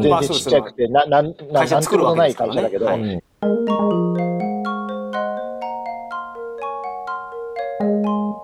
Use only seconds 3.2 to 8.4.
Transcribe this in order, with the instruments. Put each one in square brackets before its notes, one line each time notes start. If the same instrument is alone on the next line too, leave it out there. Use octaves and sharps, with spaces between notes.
[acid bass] G#3 [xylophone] A#4
[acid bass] A#3
[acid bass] G#3 [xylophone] D#5 A#5 C#6
[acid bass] G#3
[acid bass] F3 [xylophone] G#4
[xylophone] C5 F5
[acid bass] G#3 [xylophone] F#5
[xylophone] C#6 F6
C5
D#5 F#5 C6 F#6
[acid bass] A#3 [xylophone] C5
[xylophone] F#5 A#5
F5
C6 F6
A#4
C#5 G#5 C#6
[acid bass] G#3 [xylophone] F#5
[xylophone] C6 F6
[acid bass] A#3 [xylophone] A#4
[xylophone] C#5 F5
[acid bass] G#3 [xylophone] D#5
[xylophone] G#5 C6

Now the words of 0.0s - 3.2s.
全然ちっちゃくて、な、なん、な会社なんてことない会社だけど、はい。